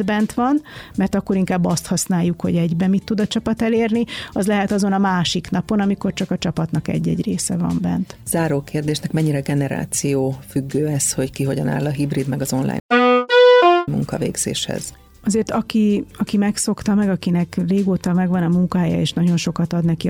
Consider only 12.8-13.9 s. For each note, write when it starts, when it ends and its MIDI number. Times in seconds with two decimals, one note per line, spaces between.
12.91 13.18 59
13.30 13.59 71
13.62 13.79 65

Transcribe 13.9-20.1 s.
munkavégzéshez? Azért aki, aki megszokta meg, akinek régóta megvan a munkahelye, és nagyon sokat ad neki